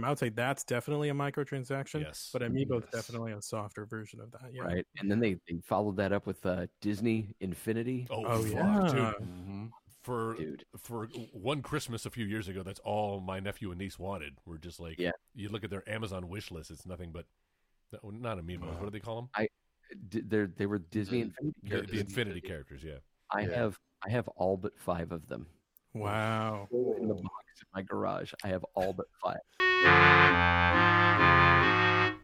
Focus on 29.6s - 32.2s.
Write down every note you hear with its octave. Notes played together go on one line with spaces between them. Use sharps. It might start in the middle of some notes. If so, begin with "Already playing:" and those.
Already playing: F#4
F#2 D3 F3 F4
F2 F3
G#2 F3 F4
F2 C#3 F3 F4
G#2 F3 F#4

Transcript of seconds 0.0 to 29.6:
I would say that's definitely a microtransaction. Yes. But Amiibo's Yes. definitely a softer version of that. Yeah. right and then they, they followed that up with uh, disney infinity Oh, Oh, yeah. dude. Mhm. For Dude. for one Christmas a few years ago, that's all my nephew and niece wanted. We're just like, Yeah. you look at their Amazon wish list, it's nothing but no, not amiibos. What do they call them? D- they're, they were disney The- infinity The, characters the Infinity characters. Yeah. i Yeah. have i have all but five of them Wow. in the box in my garage i have all but five